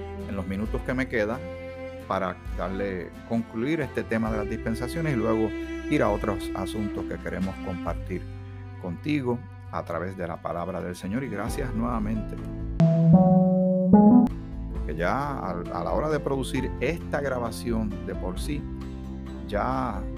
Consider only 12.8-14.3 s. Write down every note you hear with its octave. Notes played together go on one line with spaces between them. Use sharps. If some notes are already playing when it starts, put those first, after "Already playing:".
Already playing: E3
F#3
G#3
B3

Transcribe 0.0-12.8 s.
En los minutos que me queda, para darle concluir este tema de las dispensaciones y luego ir a otros asuntos que queremos compartir contigo a través de la palabra del Señor. Y gracias nuevamente